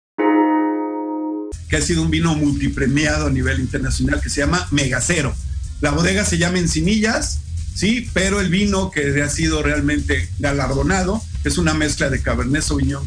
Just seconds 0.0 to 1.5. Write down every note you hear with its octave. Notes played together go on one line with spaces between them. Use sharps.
D#4 F4 G#4 C5 A#5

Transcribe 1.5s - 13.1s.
que ha sido un vino multipremiado a nivel internacional, que se llama Megacero. La bodega se llama Encinillas, sí, pero el vino que ha sido realmente galardonado es una mezcla de Cabernet Sauvignon